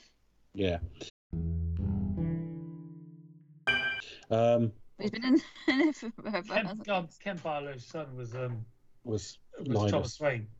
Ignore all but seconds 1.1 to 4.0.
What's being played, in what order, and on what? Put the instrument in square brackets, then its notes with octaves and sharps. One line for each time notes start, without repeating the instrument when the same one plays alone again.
[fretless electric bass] E2
E1 G2
D3 E3
[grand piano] G6 D7 F#7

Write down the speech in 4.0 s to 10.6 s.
Um, He's been in, in it forever. Ken, hasn't um, Ken Barlow's son was um was was Linus. Thomas Wayne.